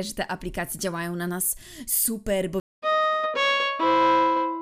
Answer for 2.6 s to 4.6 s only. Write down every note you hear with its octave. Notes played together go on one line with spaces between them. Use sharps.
D#5
C#5
E4 C5